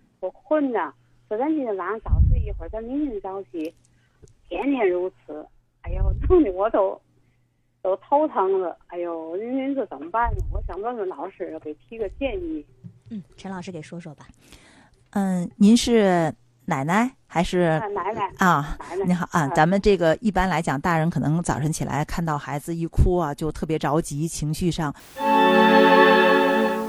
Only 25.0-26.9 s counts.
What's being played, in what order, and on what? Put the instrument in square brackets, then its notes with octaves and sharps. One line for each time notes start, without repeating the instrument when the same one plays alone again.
[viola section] F#3 A3 C#4 A5